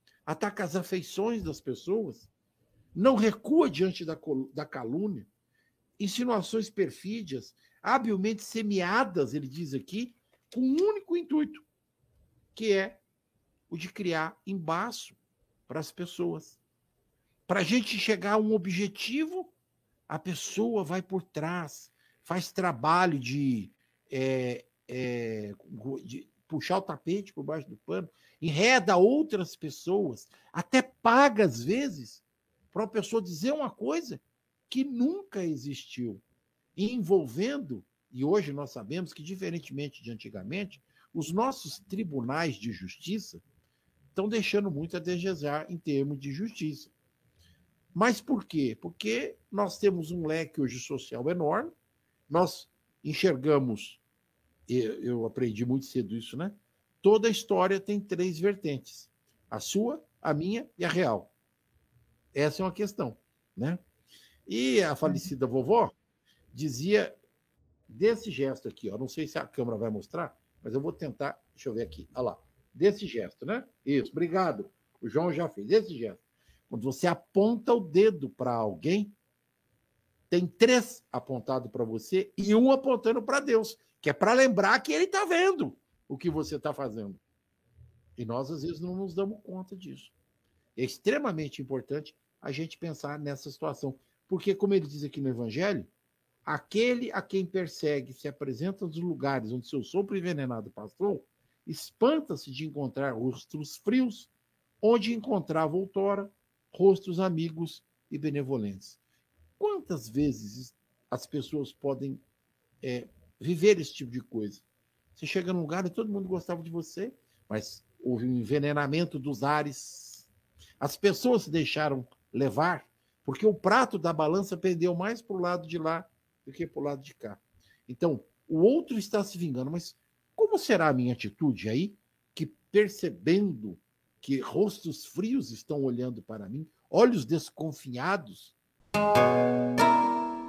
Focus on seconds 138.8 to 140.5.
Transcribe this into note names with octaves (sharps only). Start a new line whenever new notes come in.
G#3
B2 C#5
E4 A#4 D5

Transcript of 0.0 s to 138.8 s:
ataca as afeições das pessoas, não recua diante da, da calúnia, insinuações perfídias, habilmente semeadas, ele diz aqui, com um único intuito, que é o de criar embaço para as pessoas. Para a gente chegar a um objetivo, a pessoa vai por trás, faz trabalho de, é, é, de puxar o tapete por baixo do pano, enreda outras pessoas, até paga às vezes para uma pessoa dizer uma coisa que nunca existiu, envolvendo, e hoje nós sabemos que, diferentemente de antigamente, os nossos tribunais de justiça estão deixando muito a desejar em termos de justiça. Mas por quê? Porque nós temos um leque hoje social enorme, nós enxergamos eu aprendi muito cedo isso, né? Toda história tem três vertentes: a sua, a minha e a real. Essa é uma questão, né? E a falecida vovó dizia desse gesto aqui, ó. Não sei se a câmera vai mostrar, mas eu vou tentar. Deixa eu ver aqui. Olha lá. Desse gesto, né? Isso, obrigado. O João já fez esse gesto. Quando você aponta o dedo para alguém, tem três apontados para você e um apontando para Deus que é para lembrar que ele está vendo o que você está fazendo. E nós, às vezes, não nos damos conta disso. É extremamente importante a gente pensar nessa situação. Porque, como ele diz aqui no Evangelho, aquele a quem persegue se apresenta nos lugares onde seu sopro envenenado passou, espanta-se de encontrar rostos frios, onde encontrava outrora rostos amigos e benevolentes. Quantas vezes as pessoas podem é, viver esse tipo de coisa. Você chega num lugar e todo mundo gostava de você, mas houve um envenenamento dos ares. As pessoas se deixaram levar, porque o prato da balança pendeu mais para o lado de lá do que para o lado de cá. Então, o outro está se vingando, mas como será a minha atitude aí, que percebendo que rostos frios estão olhando para mim, olhos desconfiados,